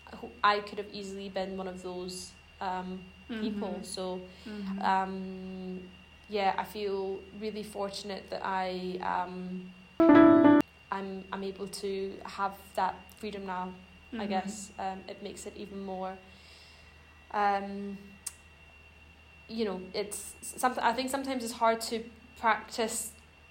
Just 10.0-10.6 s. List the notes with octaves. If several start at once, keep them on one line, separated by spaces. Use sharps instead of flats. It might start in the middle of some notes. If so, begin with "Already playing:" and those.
Already playing: E4
D4
E4
D4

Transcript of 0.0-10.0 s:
I could have easily been one of those um, people. Mm-hmm. So, Mhm. um, yeah, I feel really fortunate that I um,